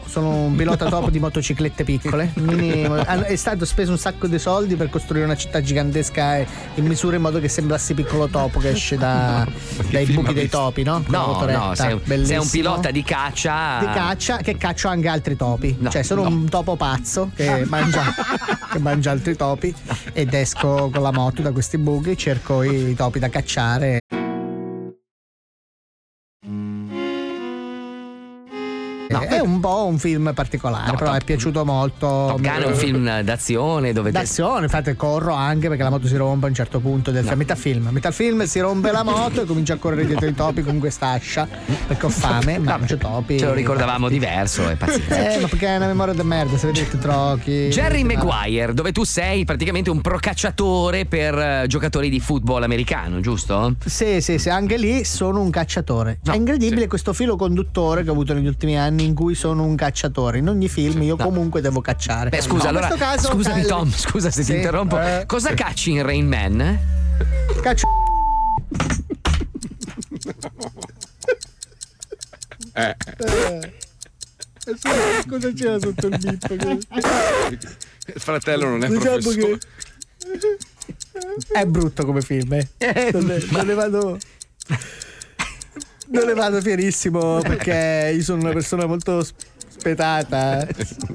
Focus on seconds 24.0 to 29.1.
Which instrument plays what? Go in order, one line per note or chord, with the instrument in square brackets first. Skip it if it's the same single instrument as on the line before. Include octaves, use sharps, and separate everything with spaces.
[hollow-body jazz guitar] B2 F#3 A#3 E4 F#4
[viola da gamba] G#2 G#3
C#4 F4
B3
C4 G#4